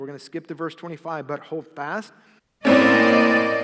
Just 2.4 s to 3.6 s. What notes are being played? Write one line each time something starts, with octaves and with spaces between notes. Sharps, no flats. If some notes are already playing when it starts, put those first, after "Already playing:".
A2 A#3 C4 C#4 D5 D#5